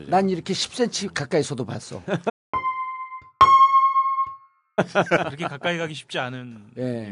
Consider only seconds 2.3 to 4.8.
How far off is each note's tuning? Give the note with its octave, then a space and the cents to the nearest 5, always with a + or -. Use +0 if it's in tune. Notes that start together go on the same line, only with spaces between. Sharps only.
C6 -20
C6 +45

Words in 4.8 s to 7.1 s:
그렇게 가까이 가기 쉽지 않은 예.